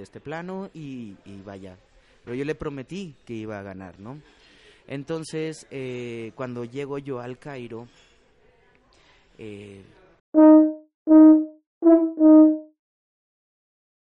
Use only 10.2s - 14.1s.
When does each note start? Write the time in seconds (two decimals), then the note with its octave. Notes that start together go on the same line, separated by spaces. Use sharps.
10.35 D#4
11.09 D#4
11.84 E4
12.20 D#4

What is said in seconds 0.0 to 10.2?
este plano y, y vaya. Pero yo le prometí que iba a ganar, ¿no? Entonces, eh, cuando llego yo al Cairo, eh,